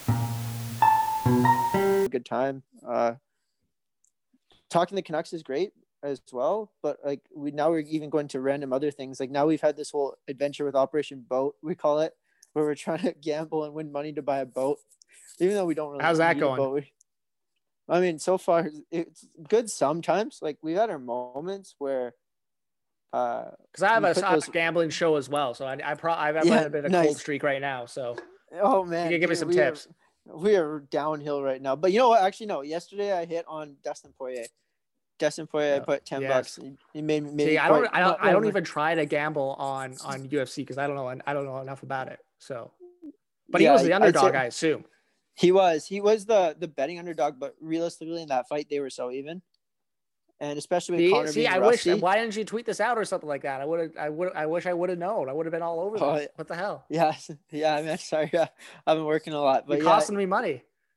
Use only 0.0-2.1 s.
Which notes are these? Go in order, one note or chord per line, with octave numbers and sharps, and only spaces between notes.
A#2
A5
B2
A#5
G3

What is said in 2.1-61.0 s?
a good time. Uh, talking to Canucks is great as well, but like we now we're even going to random other things. Like now we've had this whole adventure with Operation Boat, we call it, where we're trying to gamble and win money to buy a boat, even though we don't really. How's that going? I mean, so far it's good sometimes. Like we've had our moments where, uh, Because I have a, put I have a those- gambling show as well, so I I pro I've Yeah, had a bit of a cold streak right now. So oh man, you can give me some we are- tips. we are downhill right now. But you know what? Actually, no. Yesterday I hit on Dustin Poirier. Dustin Poirier, I put ten Yes. bucks. He- made me. made See, I don't I don't I don't even try to gamble on on UFC because I don't know I don't know enough about it. So, but Yeah, he was the underdog, I assume. He was. He was the the betting underdog, but realistically, in that fight, they were so even. And especially with See, Conor see being I rusty. wish. Why didn't you tweet this out or something like that? I would have. I would. I wish I would have known. I would have been all over Oh, this. What the hell? Yeah, yeah. I mean, sorry. Yeah, I've been working a lot, but You're yeah, costing me money.